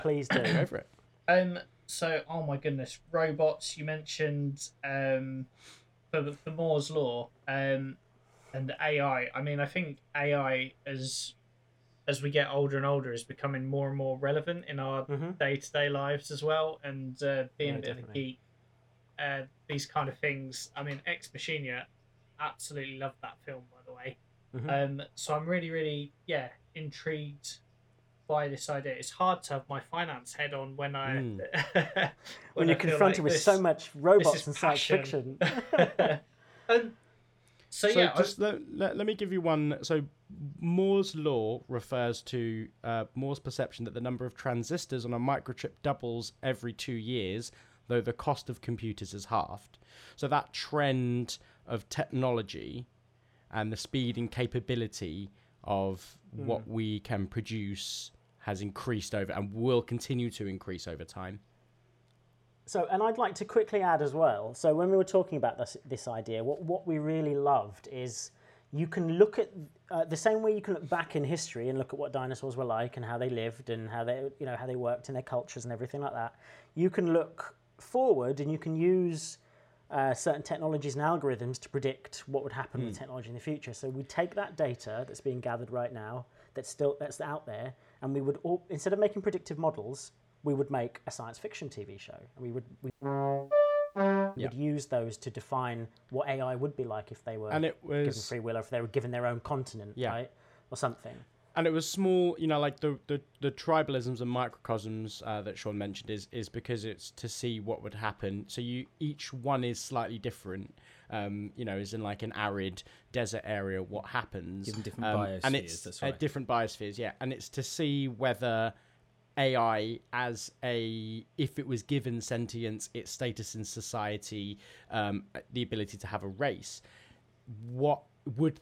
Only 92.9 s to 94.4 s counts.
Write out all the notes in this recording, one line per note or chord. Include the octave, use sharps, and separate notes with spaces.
C#3
D5
G3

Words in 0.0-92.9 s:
please do Go for it. Um. So, oh my goodness, robots. You mentioned um, for for Moore's law. Um, and AI. I mean, I think AI as as we get older and older is becoming more and more relevant in our day to day lives as well. And uh, being Yeah, a bit of a geek, uh, these kind of things. I mean, Ex Machina, absolutely loved that film, by the way. Mhm. Um, so I'm really, really, yeah, intrigued by this idea. It's hard to have my finance head on when I Mm. when, when you're feel confronted like with this- so much robots is and science fiction Um, so, So yeah, I- just let, let, let me give you one. So Moore's law refers to uh, Moore's perception that the number of transistors on a microchip doubles every two years, though the cost of computers is halved. So that trend of technology and the speed and capability of what we can produce has increased over and will continue to increase over time. So, and I'd like to quickly add as well. So, when we were talking about this this idea, what what we really loved is you can look at uh, the same way you can look back in history and look at what dinosaurs were like and how they lived and how they you know how they worked in their cultures and everything like that. You can look forward and you can use uh, certain technologies and algorithms to predict what would happen with technology in the future. So we take that data that's being gathered right now, that's still that's out there, and we would all, instead of making predictive models, we would make a science fiction TV show, and we would we